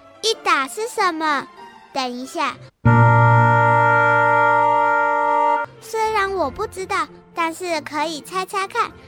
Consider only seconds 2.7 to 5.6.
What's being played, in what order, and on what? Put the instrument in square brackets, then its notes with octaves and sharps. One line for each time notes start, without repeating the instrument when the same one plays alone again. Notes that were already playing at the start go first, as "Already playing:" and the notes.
[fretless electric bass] A#2 [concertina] D4 A#4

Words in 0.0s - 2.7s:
一打是什么？等一下，